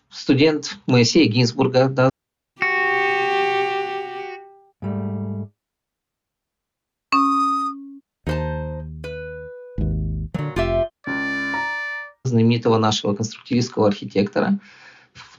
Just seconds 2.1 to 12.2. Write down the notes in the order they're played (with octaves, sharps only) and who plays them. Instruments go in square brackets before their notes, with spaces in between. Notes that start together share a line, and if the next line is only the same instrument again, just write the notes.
[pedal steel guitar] F#4 [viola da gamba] G4
[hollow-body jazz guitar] G#2 G3 A3
[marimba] C#4 [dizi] D#6
[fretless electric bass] D#2 [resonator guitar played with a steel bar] D#4 C5 A5
[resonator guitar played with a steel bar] B4
[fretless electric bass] G#1 D#2
[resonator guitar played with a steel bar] A#2 F#3 [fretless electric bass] D3 F3
[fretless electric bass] F1 [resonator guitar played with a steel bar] F4 G4 E5
[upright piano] C#2 [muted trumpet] D5
[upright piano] A#5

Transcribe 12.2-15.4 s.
знаменитого нашего конструктивистского архитектора, в